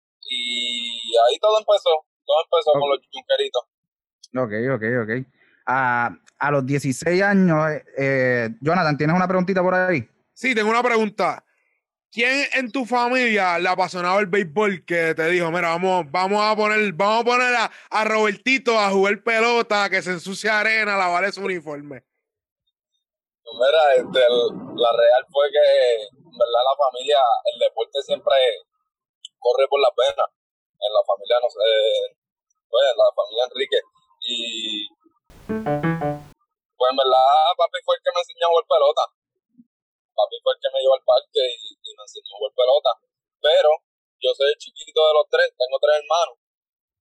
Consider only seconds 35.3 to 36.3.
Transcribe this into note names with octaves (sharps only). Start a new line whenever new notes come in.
A3
D3
E3
D3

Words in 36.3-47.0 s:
pues, en verdad, papi fue el que me enseñó a jugar pelota papi fue el que me llevó al parque y, me enseñó a jugar pelota. Pero yo soy el chiquito de los tres, tengo tres hermanos.